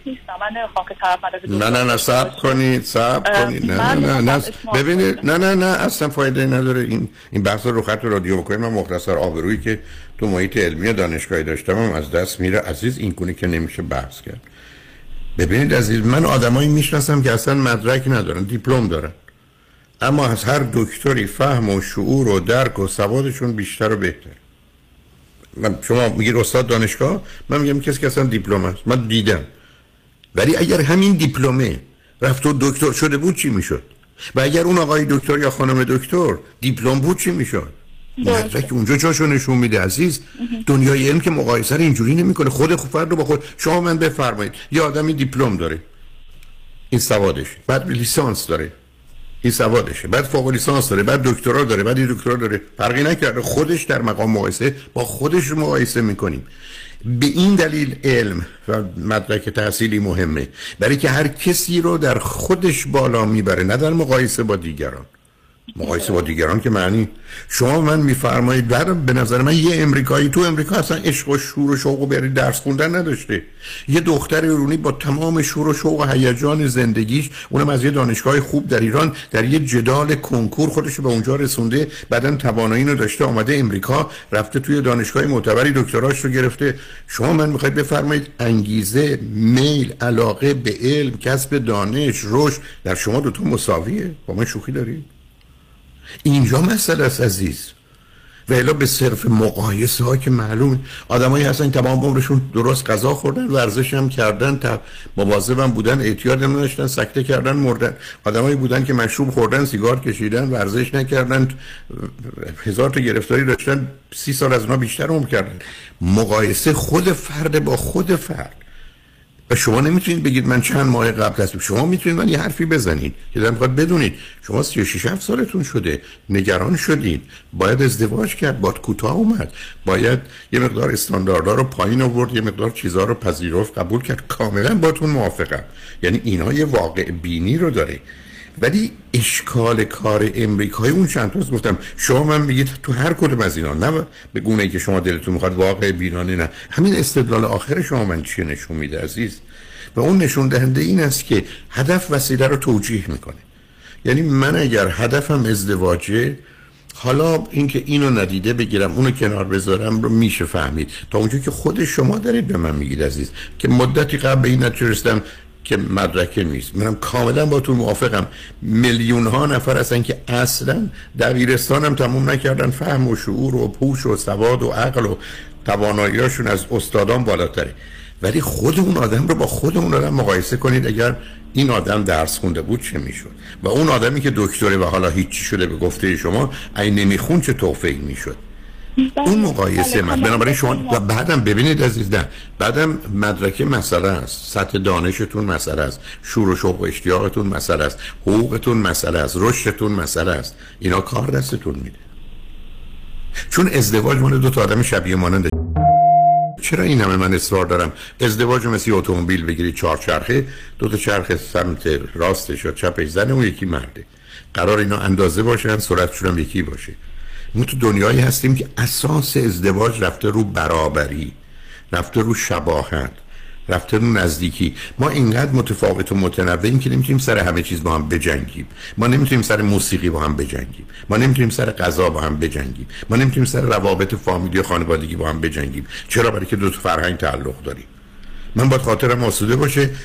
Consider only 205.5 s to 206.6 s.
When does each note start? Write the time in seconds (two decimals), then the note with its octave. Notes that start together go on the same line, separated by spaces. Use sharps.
205.52 E2
205.76 D#3 F5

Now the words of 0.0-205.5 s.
نیستم من نمی‌خوام که طرف مدرک نه نه نه سب کنید سب کنید. نه نه نه نه ببینید نه نه نه اصلا فایده نداره. این این بحث رو خط رادیو بکنید من مختصر آبرویی که تو محیط علمی و دانشگاهی داشتم هم از دست میره. عزیز این کنی که نمیشه بحث کرد. ببینید عزیز من آدمایی می‌شناسم که اصلا مدرک ندارن دیپلم دارن. اما از هر دکتری فهم و شعور و درک و سوادشون بیشتر و بهتر من شما میگید استاد دانشگاه؟ من میگم کسی که اصلا دیپلم است. من دیدم. ولی اگر همین دیپلمه رفت و دکتر شده بود چی می‌شد؟ و اگر اون آقای دکتر یا خانم دکتر دیپلم بود چی می‌شد؟ مدرک اونجا جاشو نشون میده عزیز. دنیای علم که مقایسه اینجوری نمی‌کنه. خود خوب فرد رو با خود. شما من بفرمایید. یه آدمی دیپلم داره. این سوادش. بعد لیسانس داره. این سوادشه. بعد فوق لیسانس داره بعد دکترا داره بعد دکترا داره. فرقی نکرده. خودش در مقام مقایسه با خودش رو مقایسه می‌کنیم. به این دلیل علم و مدرک تحصیلی مهمه. برای که هر کسی رو در خودش بالا می‌بره نه در مقایسه با دیگران. مقایسه با دیگران که معنی شما من میفرمایید در به نظر من یه امریکایی تو امریکا اصلا عشق و شور و شوق و بری درس خوندن نداشته. یه دختر ایرانی با تمام شور و شوق و هیجان زندگیش اونم از یه دانشگاه خوب در ایران در یه جدال کنکور خودش به اونجا رسونده بعدا توانایی رو داشته آمده امریکا رفته توی دانشگاه معتبری دکتراش رو گرفته. شما من می‌خواید بفرمایید انگیزه میل علاقه به علم کسب دانش رشد در شما دو تا مساویه. با من شوخی دارید؟ اینجا مسئله است عزیز. و الا به صرف مقایسه ها که معلوم آدمایی هستن تمام عمرشون درست غذا خوردن ورزش هم کردن تا مواظب بودن اعتیاد هم نداشتن سکته کردن مردن. آدمایی بودن که مشروب خوردن سیگار کشیدن ورزش نکردن هزار تا گرفتاری داشتن سی سال از اونها بیشتر عمر کردن. مقایسه خود فرد با خود فرد. و شما نمی‌تونید بگید من چند ماه قبل هستم. شما می‌تونید یه حرفی بزنید. که در می‌خواد بدونید. شما 36 7 سالتون شده. نگران شدید. باید ازدواج کرد. باید کوتاه اومد. باید یه مقدار استانداردها رو پایین آورد. یه مقدار چیزها رو پذیرفت قبول کرد. کاملا باتون موافقم. یعنی اینا یه واقع بینی رو داره. ولی اشکال کار امریکایی اون چند تاست گفتم شما من میگید تو هر کدوم از اینا نه به گونه ای که شما دلتون می‌خواد واقع بینانه نه. همین استدلال آخر شما من چیه نشون میده عزیز؟ و اون نشون دهنده این است که هدف وسیله رو توجیه می‌کنه. یعنی من اگر هدفم ازدواجه حالا اینکه اینو ندیده بگیرم اونو کنار بذارم رو میشه فهمید. تا اونجا که خود شما دارید به من میگید عزیز که مدتی قبل به این نتیجه که مدرکه نیست. منم کاملا با تو موافقم. میلیون ها نفر هستن که اصلا دبیرستان هم تموم نکردن. فهم و شعور و پوش و سواد و عقل و تواناییاشون از استادان بالاتره. ولی خود اون آدم رو با خود اون آدم مقایسه کنید. اگر این آدم درس خونده بود چه می‌شد؟ و اون آدمی که دکتره و حالا هیچی شده به گفته شما این نمیخون چه توفیق می‌شد؟ اون مقایسه من. بنابراین شما و بعدم ببینید عزیز نه بعدم مدرک مسئله است. سطح دانشتون مسئله است. شور و شوق و اشتیاقتون مسئله است. حقوقتون مسئله است. رشدتون مسئله است. اینا کار دستتون میده. چون ازدواج مال دو تا آدم شبیه ماننده.